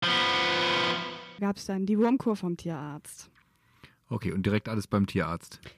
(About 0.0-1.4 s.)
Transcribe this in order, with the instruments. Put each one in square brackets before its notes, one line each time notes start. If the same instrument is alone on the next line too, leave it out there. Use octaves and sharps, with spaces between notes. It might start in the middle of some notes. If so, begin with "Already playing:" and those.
[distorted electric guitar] F3 B3